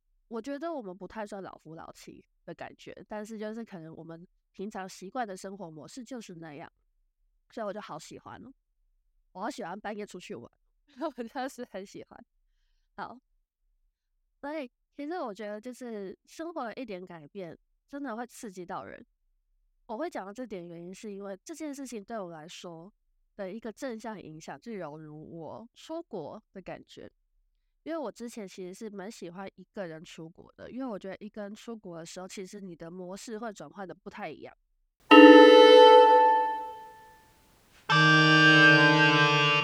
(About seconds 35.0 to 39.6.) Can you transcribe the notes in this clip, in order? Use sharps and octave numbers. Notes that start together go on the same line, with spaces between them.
D4 D#4 G#4 A4 B4 A5
D#3 A4 D5 G6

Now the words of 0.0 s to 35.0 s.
我觉得我们不太算老夫老妻的感觉，但是就是可能我们平常习惯的生活模式就是那样，所以我就好喜欢了。我好喜欢半夜出去玩，我真的是很喜欢。好，所以其实我觉得就是生活一点改变，真的会刺激到人。我会讲到这点原因，是因为这件事情对我来说的一个正向影响，就犹如我出国的感觉。因为我之前其实是蛮喜欢一个人出国的，因为我觉得一个人出国的时候，其实你的模式会转换的不太一样。